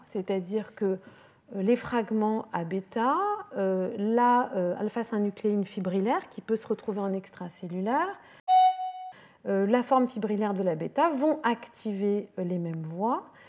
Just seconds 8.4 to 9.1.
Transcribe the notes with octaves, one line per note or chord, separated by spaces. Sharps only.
F#5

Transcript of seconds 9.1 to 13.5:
la forme fibrillaire de la bêta vont activer les mêmes voies.